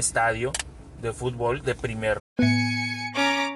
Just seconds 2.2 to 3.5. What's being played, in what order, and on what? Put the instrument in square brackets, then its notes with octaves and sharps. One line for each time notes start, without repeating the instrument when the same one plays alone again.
[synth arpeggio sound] A2 B3 [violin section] G#5 C#7
[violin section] C#4 A#5 D6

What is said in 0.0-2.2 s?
estadio de fútbol de primer